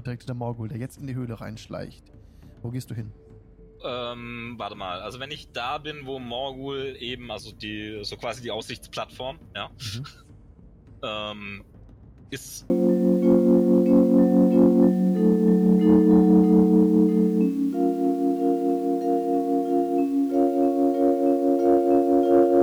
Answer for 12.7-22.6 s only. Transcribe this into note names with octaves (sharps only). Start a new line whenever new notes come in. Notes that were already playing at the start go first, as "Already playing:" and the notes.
Already playing: F#3 A#3 C#4 F4 C5
F#3
A#3 C#4 F4 C5
F#3
A#3 C#4 F4 C5
F#3
A#3 C#4 F4 C5
F#3
A3 D#4 A4
F#3
A3 D#4 A4
F#3
A3 D#4 A4
F#3
A3 D#4 A4
C#4
F4 A#4 F5
C#4
F4 A#4 F5
C#4
F4 A#4 F5
C#4
F4 A#4 F5
C#4
F4 A#4 C#5 F5
C#4
F4 A#4 C#5 F5
C#4
F4 A#4 C#5 F5
C#4
F4 A#4 C#5 F5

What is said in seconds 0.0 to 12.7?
direkt der Morgul, der jetzt in die Höhle reinschleicht. Wo gehst du hin? Ähm, warte mal. Also wenn ich da bin, wo Morgul eben, also die, so quasi die Aussichtsplattform, ja. Mhm. Ähm, ist,